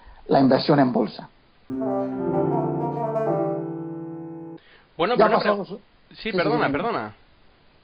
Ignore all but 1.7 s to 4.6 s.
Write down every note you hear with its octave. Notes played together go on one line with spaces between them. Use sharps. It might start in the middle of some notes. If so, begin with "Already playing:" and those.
Already playing: C3
A3
G3
G3
F3
E3
D3 G3
A#3
A3
A#3
A#3
A3
A3
E3 G3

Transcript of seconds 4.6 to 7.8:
Bueno, pero sí, perdona, perdona.